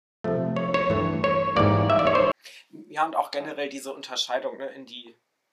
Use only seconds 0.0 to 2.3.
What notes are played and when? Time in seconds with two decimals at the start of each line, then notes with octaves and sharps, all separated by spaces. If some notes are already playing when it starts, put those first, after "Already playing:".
0.24 C3 F3 A3
0.56 C#5
0.74 C#5
0.90 G2 E3 A3
1.24 C#5
1.56 G#2 E3 G3 A#3 D5
1.90 E5
1.99 D5
2.07 C#5
2.15 C5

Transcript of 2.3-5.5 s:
Ja, und auch generell diese Unterscheidung ne, in die